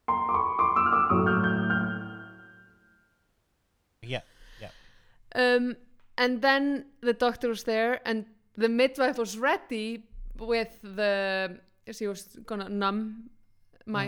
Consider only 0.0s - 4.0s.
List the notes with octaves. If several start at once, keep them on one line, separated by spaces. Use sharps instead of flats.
A#5 C6
D6
B5 C#6
C6 D6
D6 E6
F6
D6 E6
A2 F#3 A3 C#6 D#6
F6 G6
G6
F6 G6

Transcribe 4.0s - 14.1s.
Yeah. Yeah. Um, and then the doctor was there, and the midwife was ready with the. She was gonna numb my